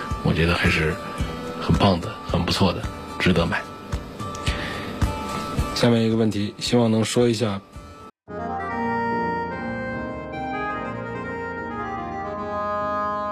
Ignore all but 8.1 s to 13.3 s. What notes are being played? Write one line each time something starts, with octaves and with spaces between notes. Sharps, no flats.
F2 D3 F3 G#3
A#3
C4
G4
A#1 A#2 G3 A#3 D4 A#4
F2 D3 F3 G#3 D4
C2 A#2 G3 C4 C5
D2 C3 D#3
C2 C3 D#3 G5
G#4
C5
A#1 A#2 G#3 D4 A#4
C5
A#4
A#4
F2 D3 G#3 C4 C5
A#4
C2 A#2 G#3 C4 D#4 A#4
G#4
F4
G4
F2 D#3 A#3 D#4 F4
G4
G#3
G1 F2 C3 F3 G#3
D2 C3 D#3